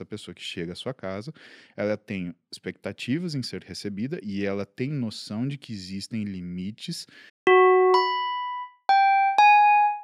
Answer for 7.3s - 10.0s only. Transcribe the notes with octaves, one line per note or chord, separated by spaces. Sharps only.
F#4
B5
G5
G#5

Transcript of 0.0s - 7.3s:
pessoa que chega à sua casa, ela tem expectativas em ser recebida e ela tem noção de que existem limites